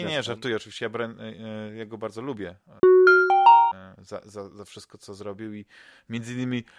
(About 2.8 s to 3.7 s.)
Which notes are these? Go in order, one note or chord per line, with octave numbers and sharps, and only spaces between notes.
F#4
F6
G5
A#5